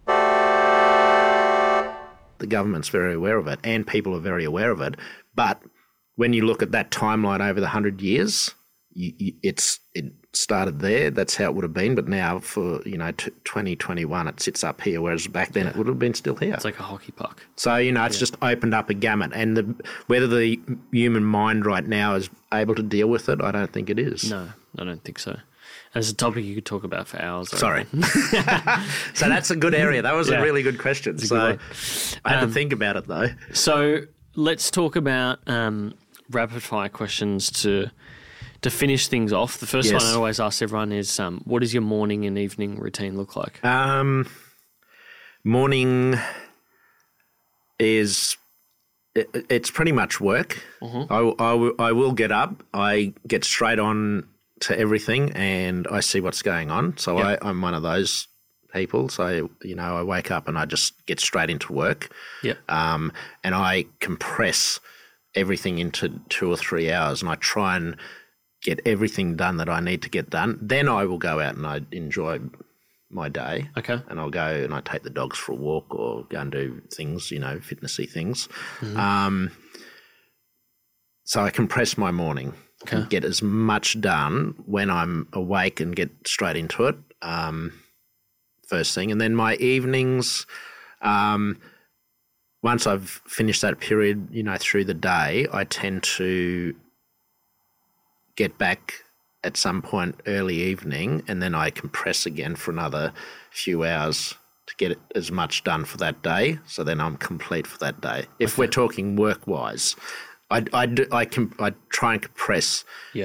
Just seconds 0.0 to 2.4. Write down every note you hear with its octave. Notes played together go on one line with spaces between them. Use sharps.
A3 F#4 G4 A4 C5 D5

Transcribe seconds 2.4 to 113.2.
The government's very aware of it and people are very aware of it. But when you look at that timeline over the hundred years, you, you, it's it started there. That's how it would have been. But now for you know t- 2021, it sits up here, whereas back then it would have been still here. It's like a hockey puck. So you know, it's just opened up a gamut, and the, whether the human mind right now is able to deal with it, I don't think it is. No, I don't think so. And it's a topic you could talk about for hours. Sorry. so that's a good area. That was Yeah. a really good question. so good I had Um, to think about it though. So let's talk about um, rapid fire questions to to finish things off. The first Yes. one I always ask everyone is, um, "What does your morning and evening routine look like?" Um, morning is it, it's pretty much work. I, will- I, will- I will get up. I get straight on to everything, and I see what's going on. So Yeah. I, I'm one of those people. So you know, I wake up and I just get straight into work. Yep. um, and I compress everything into two or three hours, and I try and get everything done that I need to get done. Then I will go out and I enjoy my day. Okay. And I'll go and I take the dogs for a walk or go and do things, you know, fitnessy things. Um, so I compress my morning Okay. and get as much done when I'm awake and get straight into it. Um, first thing, and then my evenings. Um, once I've finished that period, you know, through the day, I tend to get back at some point early evening, and then I compress again for another few hours to get as much done for that day. So then I'm complete for that day. If we're talking work wise, I, I, do, I, can, I try and compress, Yeah.